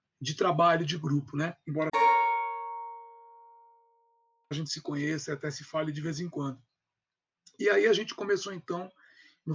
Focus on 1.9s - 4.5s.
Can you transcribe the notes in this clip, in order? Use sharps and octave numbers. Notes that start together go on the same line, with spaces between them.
A#4 C#5 A#5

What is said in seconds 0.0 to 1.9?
de trabalho de grupo, né? Embora